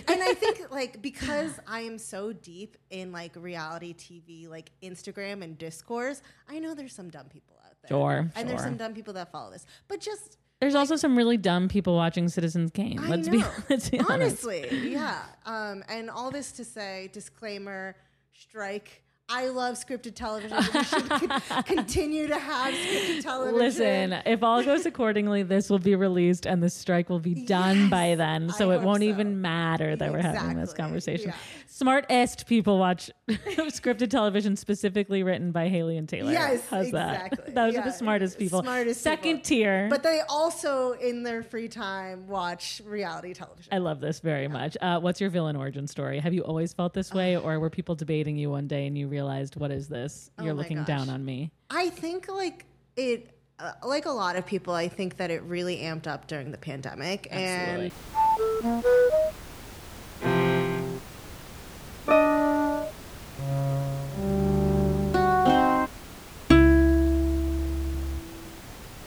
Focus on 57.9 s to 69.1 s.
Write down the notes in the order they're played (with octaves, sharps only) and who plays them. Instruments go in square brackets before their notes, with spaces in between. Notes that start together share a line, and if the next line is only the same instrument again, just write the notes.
[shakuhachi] A5
A4
A#3
B4
D#5
[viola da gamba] C3 E3 F3
[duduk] D4 [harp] D5 D#5
[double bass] C#3
D2 G3
[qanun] F#4
C4 D#4 C5
[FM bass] C#2 [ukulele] E4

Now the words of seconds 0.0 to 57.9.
and I think like because I am so deep in like reality TV, like Instagram and discourse, I know there's some dumb people out there. Sure, And there's some dumb people that follow this. But just There's also some really dumb people watching Citizens Kane. Let's be let's be honest. honestly, yeah. Um, and all this to say, disclaimer, strike. I love scripted television. We should con- continue to have scripted television. Listen, if all goes accordingly, this will be released and the strike will be done Yes, by then. So I it won't so. even matter that we're having this conversation. yeah. Smartest people watch scripted television specifically written by Hailey and Taylor. Yes, How's exactly. that? Those are the smartest people. Smartest Second people. tier. But they also, in their free time, watch reality television. I love this very much. Uh, what's your villain origin story? Have you always felt this way, or were people debating you one day and you realized, what is this? You're Oh looking gosh. down on me. I think like it, uh, like a lot of people, I think that it really amped up during the pandemic, Absolutely.